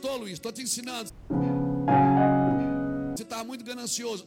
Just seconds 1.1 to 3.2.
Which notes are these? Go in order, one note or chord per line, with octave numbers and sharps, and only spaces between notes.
C#3 F3 B3
C#3 F#3 C#4 F5 G#5
G#5
D#5 F#5
C#3 G#3 B3